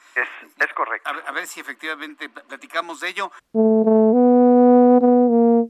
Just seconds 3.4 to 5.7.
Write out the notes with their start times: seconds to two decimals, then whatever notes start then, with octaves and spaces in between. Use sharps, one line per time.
3.55 A3
3.84 A3
4.13 B3
5.01 B3
5.30 A#3